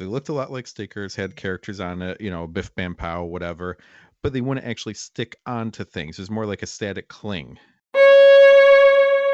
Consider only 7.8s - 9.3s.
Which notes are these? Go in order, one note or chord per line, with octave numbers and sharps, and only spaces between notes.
C#5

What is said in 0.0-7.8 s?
They looked a lot like stickers, had characters on it, you know, Biff Bam Pow, whatever, but they wouldn't actually stick onto things. It was more like a static cling